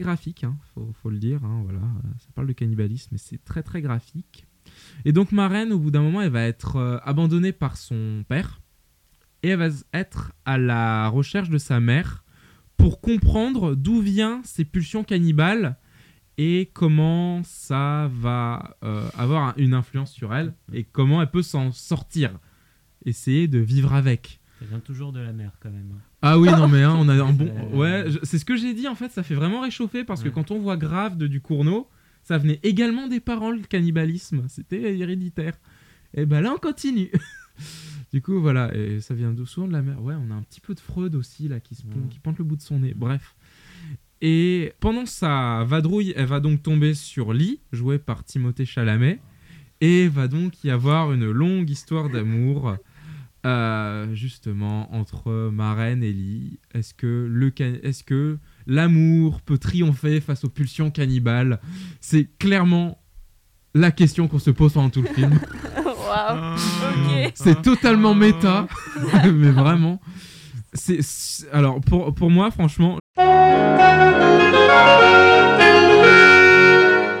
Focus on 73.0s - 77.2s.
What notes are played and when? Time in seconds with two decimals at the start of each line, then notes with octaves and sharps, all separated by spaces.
73.19 D#2 F#4
73.49 D#3 G#3 C#4 F4
73.78 D#2 F#4
73.99 F#4
74.09 D#3 G#3 C#4 F4
74.19 F4 G#4
74.38 F#2 F4 G#4
74.53 G#4 C5
74.68 C#3 G#3 D#4 C#5 F5
74.84 C#5 F5
74.98 F#2 F#4 A#4
75.29 C#3 G#3 D#4
75.58 F#2 F4 G#4
75.73 F4 G#4
75.88 C#3 F#3 F4 G#4
76.03 F#4 A#4
76.19 F#2
76.49 C#3 F#3
76.79 G#2